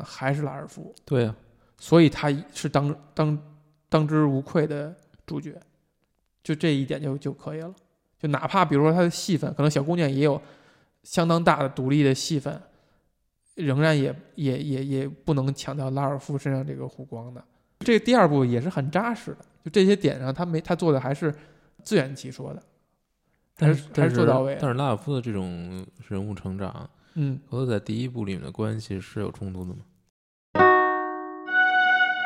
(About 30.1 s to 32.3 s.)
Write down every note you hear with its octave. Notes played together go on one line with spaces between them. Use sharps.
D#4 F#4
F#5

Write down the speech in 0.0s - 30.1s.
还是拉尔夫，对呀、所以他是当当当之无愧的主角，就这一点就就可以了。就哪怕比如说他的戏份，可能小姑娘也有相当大的独立的戏份，仍然也也也也不能抢到拉尔夫身上这个弧光的。这个第二部也是很扎实的，就这些点上他没他做的还是自圆其说的，但是还是做到位的。但是拉尔夫的这种人物成长嗯，和在第一部里面的关系是有冲突的吗？